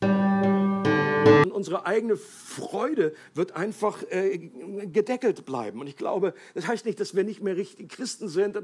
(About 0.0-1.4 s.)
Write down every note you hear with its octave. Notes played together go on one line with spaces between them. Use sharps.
G3
G3
D3
D3